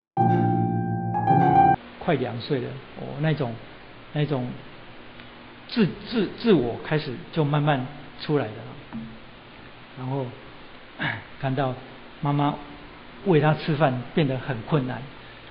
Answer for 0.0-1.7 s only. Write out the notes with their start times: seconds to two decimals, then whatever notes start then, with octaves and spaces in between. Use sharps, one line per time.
0.17 A#1 A2 F3 G5
1.14 G#5
1.27 E2 C#3 F3 G5
1.41 F#5
1.55 G5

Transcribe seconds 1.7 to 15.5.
快两岁了，哦，那种那种。自自自我开始就慢慢出来了，然后看到妈妈喂他吃饭变得很困难